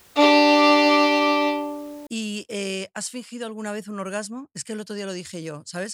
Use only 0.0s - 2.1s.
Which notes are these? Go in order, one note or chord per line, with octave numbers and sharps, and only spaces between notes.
D4 G4